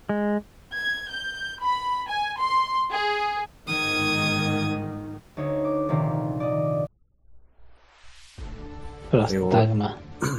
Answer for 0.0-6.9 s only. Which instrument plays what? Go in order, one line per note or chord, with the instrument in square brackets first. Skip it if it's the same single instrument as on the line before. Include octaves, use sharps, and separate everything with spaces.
[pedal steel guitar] G#3
[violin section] G#6
G6
B5
G#5
C6
G#4
[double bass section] G1 G#2 D#3 [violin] D#6 G#6
[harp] D2 D#4 C#5
D6
A#1 C3 D#3 A#3 C4
D5 D#5